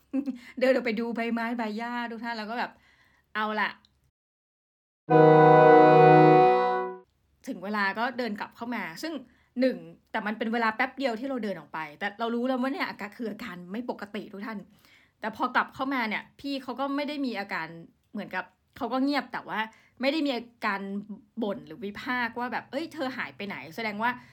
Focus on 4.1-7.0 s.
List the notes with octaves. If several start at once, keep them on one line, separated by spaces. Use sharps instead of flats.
D#3 F#3 B3 F#4 B4